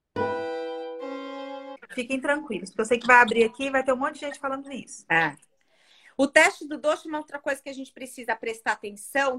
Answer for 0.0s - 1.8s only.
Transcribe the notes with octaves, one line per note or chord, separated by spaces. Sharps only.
E4 B4 G5
C#4 C5